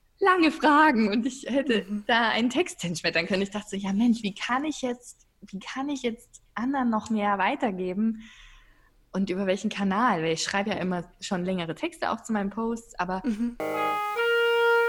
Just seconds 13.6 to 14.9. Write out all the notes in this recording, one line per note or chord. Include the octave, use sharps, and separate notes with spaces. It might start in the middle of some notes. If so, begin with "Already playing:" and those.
Already playing: G#2 D#3 G3
G#4
A#4